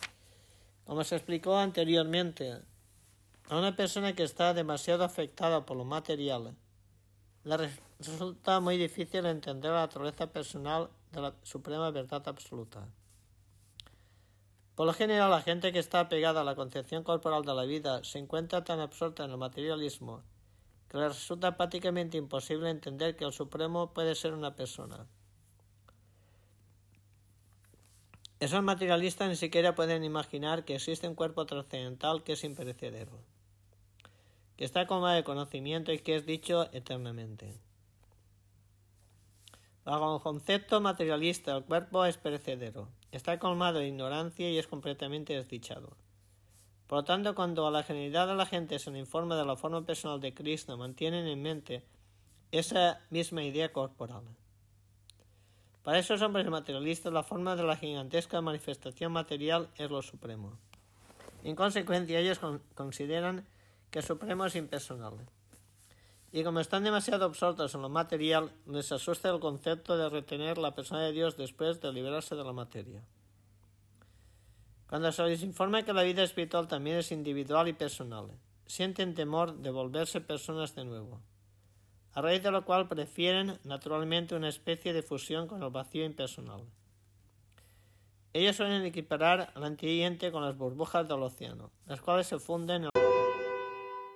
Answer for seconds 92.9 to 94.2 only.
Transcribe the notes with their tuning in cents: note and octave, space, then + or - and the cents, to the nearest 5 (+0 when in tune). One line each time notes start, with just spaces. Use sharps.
G4 +0 B4 +15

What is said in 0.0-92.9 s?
Como se explicó anteriormente, a una persona que está demasiado afectada por lo material, le resulta muy difícil entender la naturaleza personal de la suprema verdad absoluta. Por lo general, la gente que está pegada a la concepción corporal de la vida se encuentra tan absorta en el materialismo que le resulta prácticamente imposible entender que el Supremo puede ser una persona. Esos materialistas ni siquiera pueden imaginar que existe un cuerpo trascendental que es imperecedero, que está como de conocimiento y que es dicho eternamente. Bajo un concepto materialista, el cuerpo es perecedero. Está colmado de ignorancia y es completamente desdichado. Por lo tanto, cuando a la generalidad de la gente se le informa de la forma personal de Krishna, mantienen en mente esa misma idea corporal. Para esos hombres materialistas, la forma de la gigantesca manifestación material es lo supremo. En consecuencia, ellos consideran que supremo es impersonal. Y como están demasiado absortos en lo material, les asusta el concepto de retener la persona de Dios después de liberarse de la materia. Cuando se les informa que la vida espiritual también es individual y personal, sienten temor de volverse personas de nuevo, a raíz de lo cual prefieren naturalmente una especie de fusión con el vacío impersonal. Ellos suelen equiparar al antiviente con las burbujas del océano, las cuales se funden en